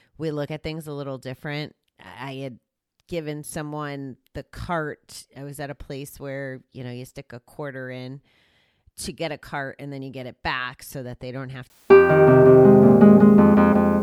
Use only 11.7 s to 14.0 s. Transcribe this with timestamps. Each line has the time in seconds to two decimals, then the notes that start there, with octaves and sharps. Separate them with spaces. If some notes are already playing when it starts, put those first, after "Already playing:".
11.90 F2 G4
12.09 D#3
12.27 C3
12.46 C3
12.65 G#3
12.82 A#2
13.01 G#3
13.20 G#3
13.38 F2
13.57 F2
13.75 F2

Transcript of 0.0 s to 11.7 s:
we look at things a little different. I had given someone the cart. I was at a place where, you know, you stick a quarter in to get a cart and then you get it back so that they don't have